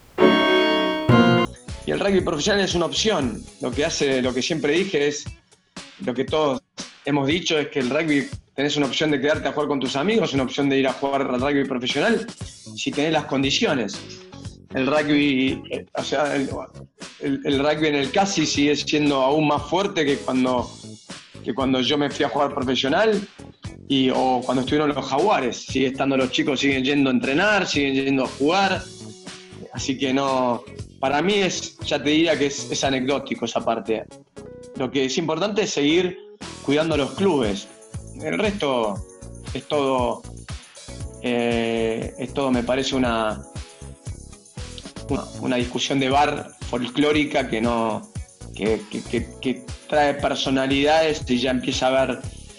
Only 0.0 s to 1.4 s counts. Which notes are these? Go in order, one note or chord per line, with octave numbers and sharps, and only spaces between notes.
F#3 A3 C#4 D#4 C#6
B2 F3 A#3 B3 F4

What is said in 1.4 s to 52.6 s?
Y el rugby profesional es una opción. Lo que hace, lo que siempre dije es, lo que todos hemos dicho es que el rugby tenés una opción de quedarte a jugar con tus amigos, una opción de ir a jugar al rugby profesional, si tenés las condiciones. El rugby, eh, o sea, el, rugby en el casi sigue siendo aún más fuerte que cuando, que cuando yo me fui a jugar profesional y, o cuando estuvieron los jaguares. Sigue estando los chicos, siguen yendo a entrenar, siguen yendo a jugar. Así que no, para mí es, ya te diría que es anecdótico esa parte. Lo que es importante es seguir cuidando los clubes. El resto es todo, eh, es todo me parece una, una, discusión de bar folclórica que no que, que- trae personalidades y ya empieza a haber